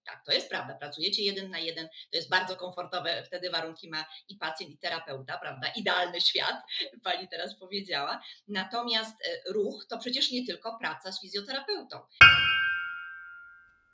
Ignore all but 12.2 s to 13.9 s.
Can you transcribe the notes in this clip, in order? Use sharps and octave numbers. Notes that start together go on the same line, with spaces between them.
E6 F6 G6 C#7 D#7 F7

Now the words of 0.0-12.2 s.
Tak, to jest prawda, pracujecie jeden na jeden, to jest bardzo komfortowe, wtedy warunki ma i pacjent, i terapeuta, prawda, idealny świat, Pani teraz powiedziała. Natomiast e, ruch to przecież nie tylko praca z fizjoterapeutą.